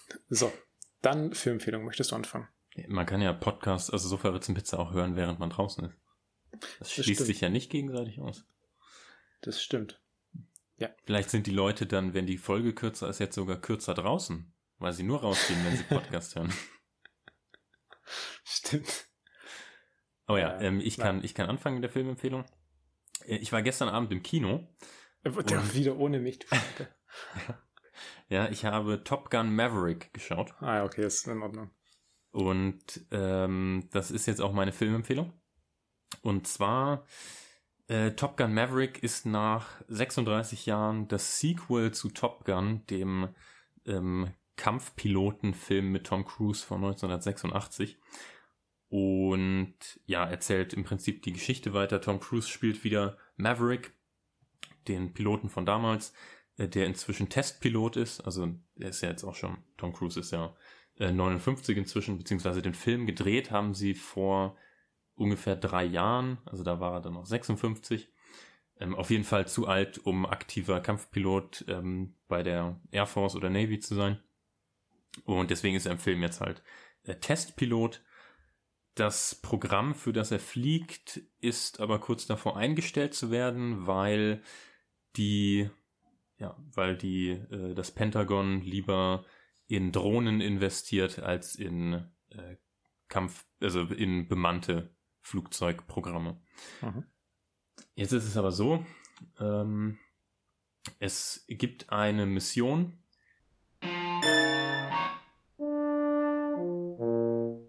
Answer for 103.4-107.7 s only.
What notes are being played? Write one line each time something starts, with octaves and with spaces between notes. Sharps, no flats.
F3
C#3 D#4 A#4 E5 A6
E2 C#5 A#5
D4
F3
A#2